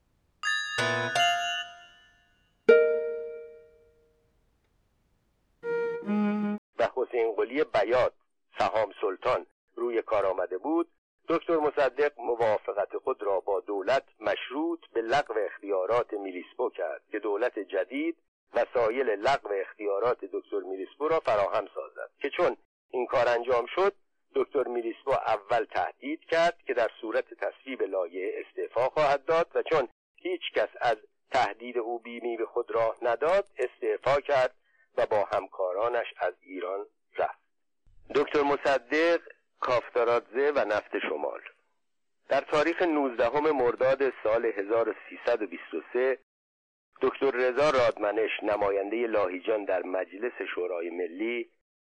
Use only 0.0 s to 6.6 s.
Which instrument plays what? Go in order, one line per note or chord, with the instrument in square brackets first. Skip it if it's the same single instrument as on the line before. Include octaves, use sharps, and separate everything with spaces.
[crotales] D#6 G#6 A6
[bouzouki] A#2 B3 E4 [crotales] F#6
[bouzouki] F5 [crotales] F7 F#7
[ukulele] A#4 D#5
[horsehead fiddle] A#4
G#3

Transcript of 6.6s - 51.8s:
و حسین قلی بیات سهام سلطان روی کار آمده بود دکتر مصدق موافقت خود را با دولت مشروط به لغو اختیارات میلیسپو کرد که دولت جدید وسایل لغو اختیارات دکتر میلیسپو را فراهم سازد که چون این کار انجام شد دکتر میلیسپو اول تهدید کرد که در صورت تصویب لایه استعفا خواهد داد و چون هیچ کس از تهدید او بیمی به خود راه نداد استعفا کرد و با همکارانش از ایران رفت. دکتر مصدق کافتارادزه و نفت شمال. در تاریخ 19 مرداد سال 1323 دکتر رضا رادمنش نماینده لاهیجان در مجلس شورای ملی